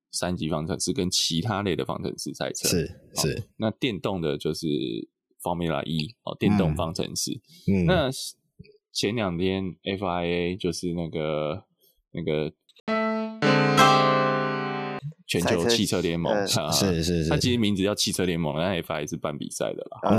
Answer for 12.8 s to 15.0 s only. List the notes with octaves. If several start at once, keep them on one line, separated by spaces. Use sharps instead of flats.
A3 E5
D3 G#3 C4
G4 C5 E5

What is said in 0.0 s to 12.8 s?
三级方程式跟其他类的方程式赛车。是是。那电动的就是 Formula E 哦，电动方程式。嗯。那 前两天 FIA 就是那个 那个。